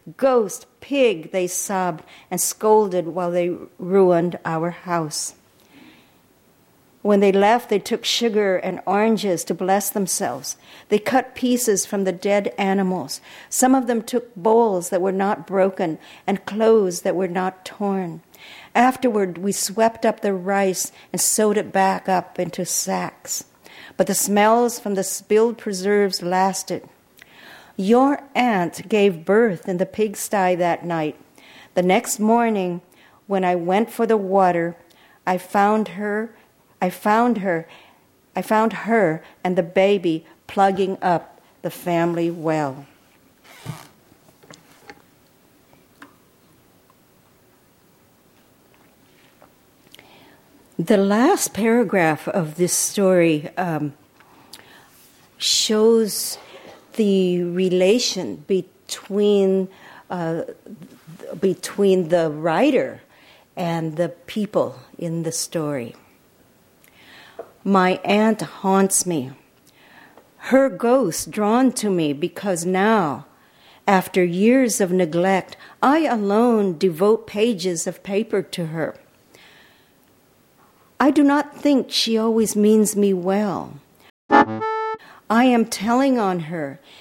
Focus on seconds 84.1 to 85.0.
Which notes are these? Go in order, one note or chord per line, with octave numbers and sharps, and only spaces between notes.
A#3 C#4 D4 E4 G#4 D5
A2
A4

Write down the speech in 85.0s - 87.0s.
I am telling on her,